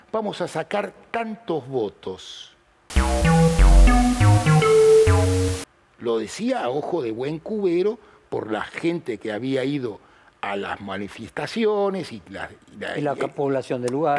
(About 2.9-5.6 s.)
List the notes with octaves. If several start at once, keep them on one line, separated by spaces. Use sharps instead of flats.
C2
E3
F#1
B3
G#2
D#3
A4
F#2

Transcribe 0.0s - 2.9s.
vamos a sacar tantos votos.